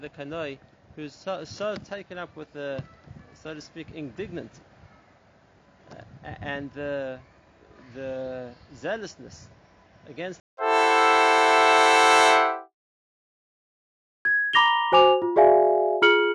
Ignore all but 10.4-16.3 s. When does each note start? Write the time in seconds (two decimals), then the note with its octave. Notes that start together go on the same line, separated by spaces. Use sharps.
10.60 E4 G4 A4 C5 E5 F#5
14.25 G#6
14.53 A#5 B5 D6 A#6 F7 G7
14.92 F#4 C5 G#5 D6 F7
15.22 F4
15.36 F#4 G#4 D5 E5 F5 G#5
16.02 F4 G#4 F6 C#7 F#7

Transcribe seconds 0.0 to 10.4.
the kanoi who's so, so taken up with the, so to speak, indignant uh, and the, the zealousness against